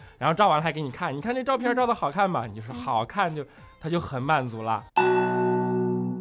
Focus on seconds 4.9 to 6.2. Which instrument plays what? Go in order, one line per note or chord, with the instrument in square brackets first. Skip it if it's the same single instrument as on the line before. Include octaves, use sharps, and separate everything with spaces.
[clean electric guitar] B1 A5 [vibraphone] F#4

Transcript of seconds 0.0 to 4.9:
然后照完了还给你看，你看这照片照的好看吗？你就说好看，就他就很满足了。